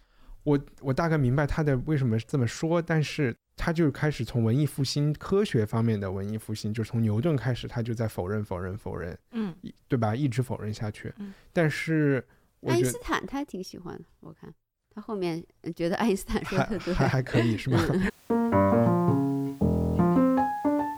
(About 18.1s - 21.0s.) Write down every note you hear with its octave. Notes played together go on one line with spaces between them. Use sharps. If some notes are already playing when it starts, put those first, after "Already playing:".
A#3
G2
A#2
F3
C#3
E1
F3
C4
G#5
D4
A5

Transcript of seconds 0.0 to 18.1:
我我大概明白他的为什么这么说，但是他就开始从文艺复兴科学方面的文艺复兴，就从牛顿开始，他就在否认否认否认，嗯，对吧？一直否认下去，但是爱因斯坦他挺喜欢的，我看。他后面觉得爱因斯坦说的对，还还可以是吗？